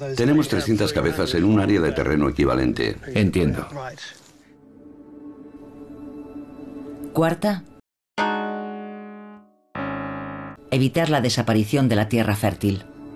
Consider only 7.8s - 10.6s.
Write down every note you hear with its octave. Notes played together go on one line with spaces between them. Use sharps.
G#3 D4 D#4 F#4
G#1 C#4